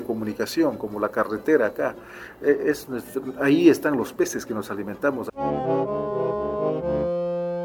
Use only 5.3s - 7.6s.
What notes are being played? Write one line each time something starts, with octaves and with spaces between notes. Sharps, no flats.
D2 C#4
C4
C3 E3
C#4
D2 G#3
C3 E3
D2
C3 D#3
D2 F3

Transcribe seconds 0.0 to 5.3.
comunicación, como la carretera acá. Eh, ahí están los peces que nos alimentamos,